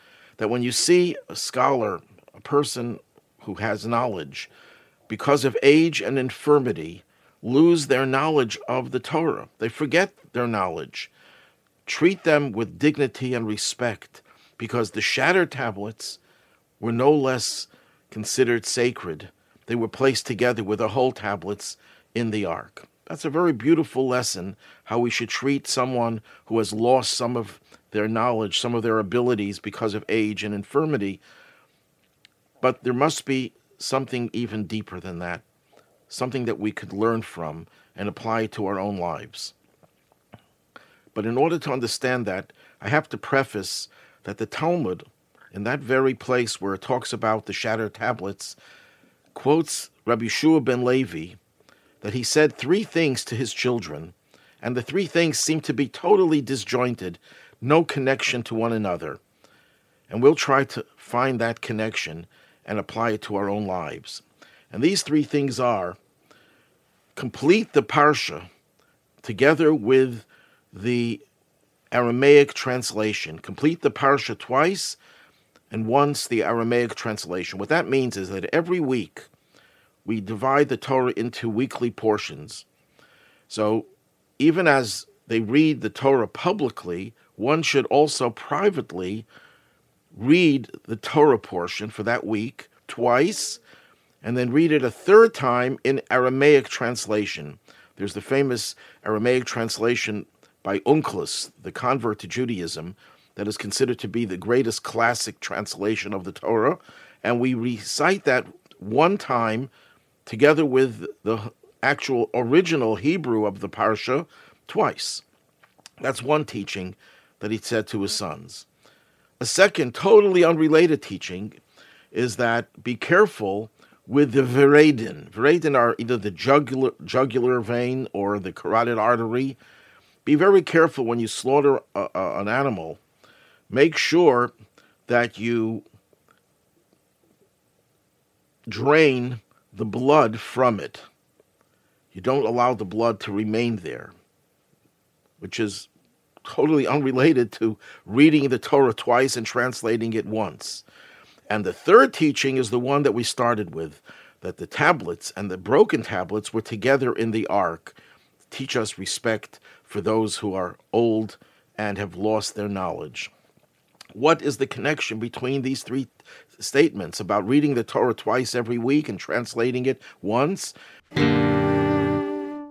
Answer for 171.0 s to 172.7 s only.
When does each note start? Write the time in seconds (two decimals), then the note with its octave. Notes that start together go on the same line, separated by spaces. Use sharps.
171.16 F#2 A#2 D3 A#3 D4 G4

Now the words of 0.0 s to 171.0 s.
that when you see a scholar, a person who has knowledge, because of age and infirmity, lose their knowledge of the Torah, they forget their knowledge. Treat them with dignity and respect, because the shattered tablets were no less considered sacred. They were placed together with the whole tablets in the ark. That's a very beautiful lesson how we should treat someone who has lost some of their knowledge, some of their abilities because of age and infirmity. But there must be something even deeper than that, something that we could learn from and apply to our own lives. But in order to understand that, I have to preface that the Talmud, in that very place where it talks about the shattered tablets, quotes Rabbi Yehoshua ben Levi that he said three things to his children, and the three things seem to be totally disjointed, no connection to one another. And we'll try to find that connection and apply it to our own lives. And these three things are complete the Parsha together with the Aramaic translation. Complete the Parsha twice and once the Aramaic translation. What that means is that every week we divide the Torah into weekly portions. So even as they read the Torah publicly, one should also privately read the Torah portion for that week twice, and then read it a third time in Aramaic translation. There's the famous Aramaic translation by Onkelos, the convert to Judaism, that is considered to be the greatest classic translation of the Torah. And we recite that one time together with the actual original Hebrew of the Parsha twice. That's one teaching that he said to his sons. A second, totally unrelated teaching is that be careful with the veridin. Veridin are either the jugular, jugular vein or the carotid artery. Be very careful when you slaughter a, a, an animal. Make sure that you drain the blood from it. You don't allow the blood to remain there, which is totally unrelated to reading the Torah twice and translating it once. And the third teaching is the one that we started with that the tablets and the broken tablets were together in the ark. Teach us respect for those who are old and have lost their knowledge. What is the connection between these three statements about reading the Torah twice every week and translating it once?